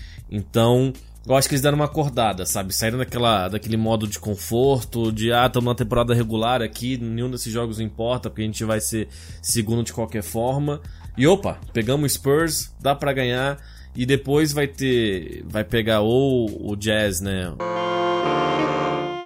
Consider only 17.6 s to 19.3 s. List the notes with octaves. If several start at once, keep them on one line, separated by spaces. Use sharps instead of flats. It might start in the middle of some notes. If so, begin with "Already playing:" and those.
Already playing: A2 F3
F4
D#2 D3 F3
D#4
F4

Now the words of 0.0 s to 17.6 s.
Então, eu acho que eles deram uma acordada, sabe? Saíram daquela, daquele modo de conforto, de ah, estamos na temporada regular aqui, nenhum desses jogos importa, porque a gente vai ser segundo de qualquer forma. E opa, pegamos o Spurs, dá pra ganhar. E depois vai ter. Vai pegar ou o Jazz, né?